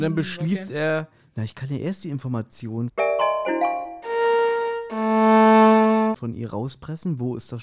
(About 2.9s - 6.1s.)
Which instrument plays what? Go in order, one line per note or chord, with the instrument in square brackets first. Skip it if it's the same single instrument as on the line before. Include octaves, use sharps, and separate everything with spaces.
[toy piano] G4 A#4 D5 E5 G#5
D#5 G#5 A#5 C6 C#6
D4 E4 F#4 C5 G#5
F5 G#5 C#6
[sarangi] A#4
A3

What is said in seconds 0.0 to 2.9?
dann Mm, beschließt okay. er, na, ich kann ja erst die Informationen